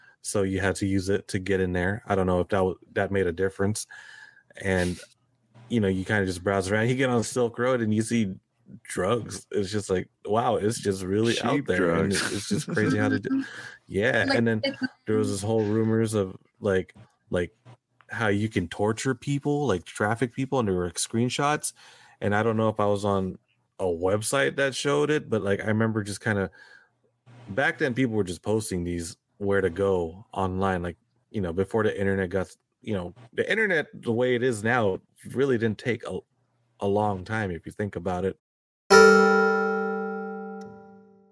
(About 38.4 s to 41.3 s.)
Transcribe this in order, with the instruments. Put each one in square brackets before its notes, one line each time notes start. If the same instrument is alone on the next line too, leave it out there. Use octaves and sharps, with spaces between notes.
[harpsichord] G3 A4 A#4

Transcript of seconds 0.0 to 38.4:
so you had to use it to get in there. I don't know if that that made a difference, and you know you kind of just browse around. You get on Silk Road and you see drugs. It's just like wow, it's just really Cheap out there, and it's, it's just crazy how to do. Yeah, like, and then there was this whole rumors of like like how you can torture people like traffic people and there were like screenshots. And i don't know if i was on a website that showed it but like i remember just kind of back then people were just posting these where to go online like you know before the internet got you know the internet the way it is now really didn't take a, a long time if you think about it.